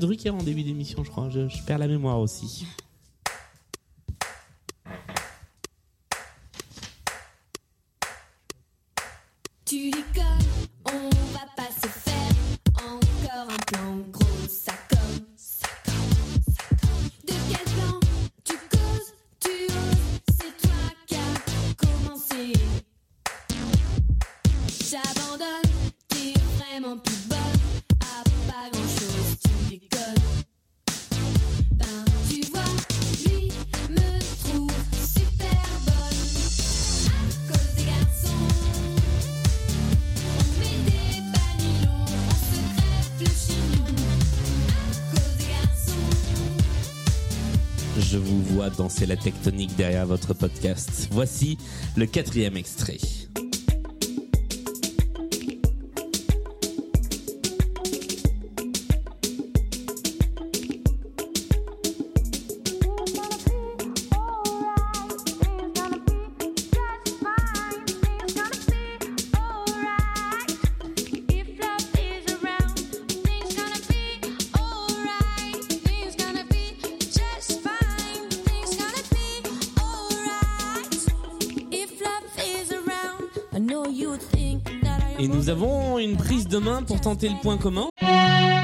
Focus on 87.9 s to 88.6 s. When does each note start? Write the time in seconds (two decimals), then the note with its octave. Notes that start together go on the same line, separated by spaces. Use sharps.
88.01 F#3 F#4
88.27 C#3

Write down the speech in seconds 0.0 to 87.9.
Drucker en début d'émission, je crois. Je, je perds la mémoire aussi. La tectonique derrière votre podcast. Voici le quatrième extrait. Et nous avons une prise de main pour tenter le point commun.